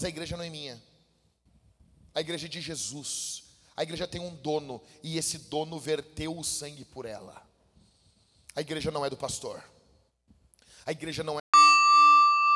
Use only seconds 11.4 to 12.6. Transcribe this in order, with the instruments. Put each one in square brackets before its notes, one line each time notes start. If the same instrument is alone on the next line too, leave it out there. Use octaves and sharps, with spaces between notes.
[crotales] D6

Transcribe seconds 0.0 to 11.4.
a igreja não é minha. A igreja é de Jesus. A igreja tem um dono e esse dono verteu o sangue por ela. A igreja não é do pastor. A igreja não,